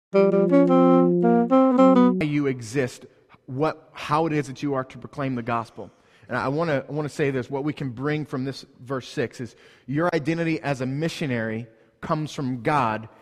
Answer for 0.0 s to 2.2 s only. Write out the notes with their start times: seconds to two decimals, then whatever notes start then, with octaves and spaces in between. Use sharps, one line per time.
0.14 F3 G3
0.32 G3
0.51 C#4
0.69 C4
1.23 A#3
1.51 C4
1.72 B3
1.78 F#3 C4
1.95 B3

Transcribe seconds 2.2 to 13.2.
you exist, what, how it is that you are to proclaim the gospel. And I want to I want to say this what we can bring from this verse 6 is your identity as a missionary comes from God